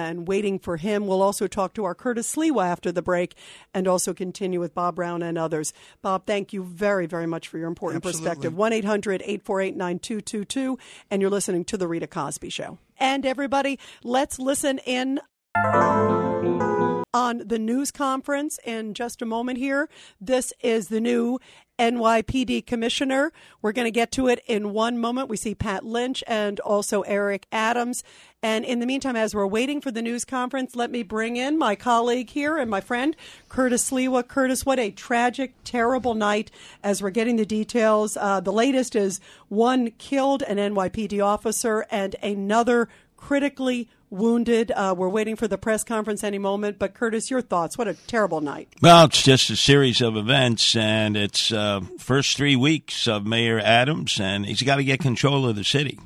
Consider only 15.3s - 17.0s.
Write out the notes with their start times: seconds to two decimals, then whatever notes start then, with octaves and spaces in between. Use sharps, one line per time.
15.55 G#2 F5 A5
15.64 C5 E5
15.73 F3 A3 C4 B4 D5
15.81 A4 C5
15.90 G#2
16.08 F3 A3 C4
16.25 A2
16.43 F3 B3
16.60 A2 G#4 B4
16.78 F3 B3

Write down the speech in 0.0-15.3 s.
and waiting for him. We'll also talk to our Curtis Sliwa after the break and also continue with Bob Brown and others. Bob, thank you very, very much for your important Absolutely. perspective. 1 800 848 9222. And you're listening to The Rita Cosby Show. And everybody, let's listen in